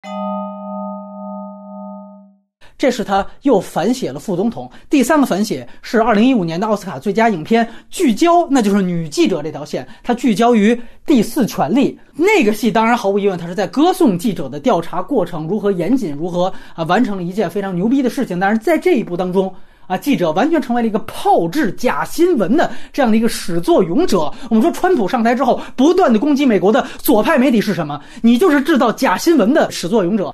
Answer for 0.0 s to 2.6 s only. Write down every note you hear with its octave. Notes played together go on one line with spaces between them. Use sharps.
G3 D#5 F#5 A5 D#6